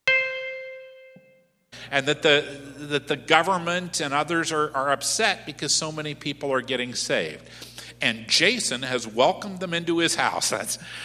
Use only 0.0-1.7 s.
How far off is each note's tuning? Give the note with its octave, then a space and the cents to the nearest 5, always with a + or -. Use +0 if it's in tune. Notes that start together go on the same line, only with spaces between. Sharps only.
C5 +0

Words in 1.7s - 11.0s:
and that the, that the government and others are, are upset because so many people are getting saved. And Jason has welcomed them into his house. That's,